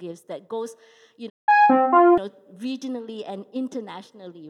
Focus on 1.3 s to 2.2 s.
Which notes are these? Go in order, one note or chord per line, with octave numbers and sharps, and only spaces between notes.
G#5
C4
F4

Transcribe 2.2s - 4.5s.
know regionally and internationally